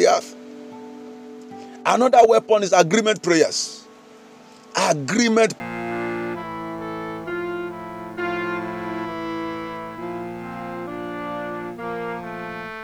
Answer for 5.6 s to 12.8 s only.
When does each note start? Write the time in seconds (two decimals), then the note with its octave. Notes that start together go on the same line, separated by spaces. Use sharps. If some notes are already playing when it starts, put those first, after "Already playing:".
Already playing: A#2 F3
5.90 D4
6.36 A2 E3 E4
6.81 A4
7.26 A2 F3 F4
7.71 E4
8.17 A2 F3 F4
8.61 E4
9.07 A2 E3
9.97 A#2 F3
10.42 C4
10.88 A#2 F3 D4
11.78 A#2 F3 A#3
12.23 A3